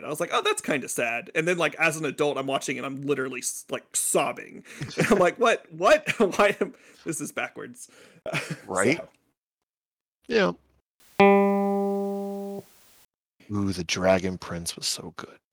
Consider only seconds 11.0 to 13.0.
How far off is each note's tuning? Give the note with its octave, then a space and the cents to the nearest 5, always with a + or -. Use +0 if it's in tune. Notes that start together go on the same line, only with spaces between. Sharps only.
G3 +25